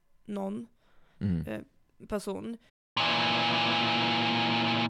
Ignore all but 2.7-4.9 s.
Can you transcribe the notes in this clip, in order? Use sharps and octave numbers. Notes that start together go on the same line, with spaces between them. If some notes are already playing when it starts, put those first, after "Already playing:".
A#2 E3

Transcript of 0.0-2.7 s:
någon Mm. eh, person.